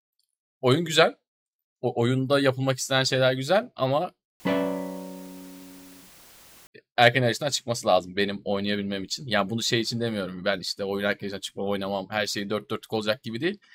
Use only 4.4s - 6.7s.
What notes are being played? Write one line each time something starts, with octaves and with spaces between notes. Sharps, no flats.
F#3 C#4 B4 C#5 D5 E5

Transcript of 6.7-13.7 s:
erken erişimden çıkması lazım benim oynayabilmem için. Yani bunu şey için demiyorum. Ben işte oyun erken erişimden çıkma oynamam. Her şey dört dörtlük olacak gibi değil.